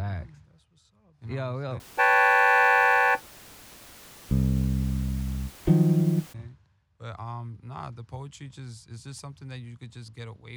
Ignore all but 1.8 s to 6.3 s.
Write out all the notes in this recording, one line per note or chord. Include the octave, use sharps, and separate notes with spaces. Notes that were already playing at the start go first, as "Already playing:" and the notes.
B4 C#5 G5 A5
C2
D#3 F3 F#3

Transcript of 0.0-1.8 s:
Facts. That's what's up. You know Yo, what I'm yo.